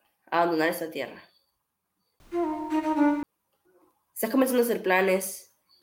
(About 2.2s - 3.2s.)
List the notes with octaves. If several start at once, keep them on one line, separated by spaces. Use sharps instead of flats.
F4
D#4
D#4
D#4
D4